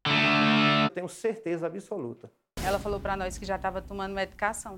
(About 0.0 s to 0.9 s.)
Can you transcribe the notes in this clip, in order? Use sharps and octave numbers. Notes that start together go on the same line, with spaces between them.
D3 A3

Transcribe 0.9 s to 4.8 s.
tenho certeza absoluta. Ela falou para nós que já estava tomando medicação,